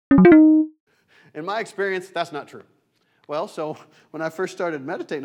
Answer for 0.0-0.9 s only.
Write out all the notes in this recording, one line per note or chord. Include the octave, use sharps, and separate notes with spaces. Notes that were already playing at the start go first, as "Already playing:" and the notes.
C#4
F#3
F4
D#4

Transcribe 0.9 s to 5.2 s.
in my experience, that's not true. Well, so when I first started meditating